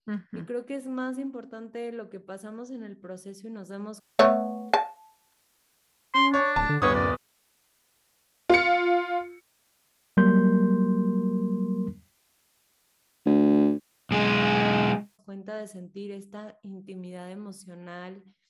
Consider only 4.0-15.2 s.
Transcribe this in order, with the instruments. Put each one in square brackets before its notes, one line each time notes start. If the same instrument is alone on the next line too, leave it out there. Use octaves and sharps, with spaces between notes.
[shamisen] A3 B3 C#5
A5
[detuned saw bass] C#4 [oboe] C6
[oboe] D4 [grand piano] C#5
[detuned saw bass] D1 [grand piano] A5
[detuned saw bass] D3
[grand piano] D1 B3 D#6 [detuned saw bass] G2 [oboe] C#5
[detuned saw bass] F#2 [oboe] D5
[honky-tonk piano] F4 C#7
[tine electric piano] F#3 G3 A#3 A#4 C6 G6
[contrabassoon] D2
[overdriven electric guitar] B1 G#3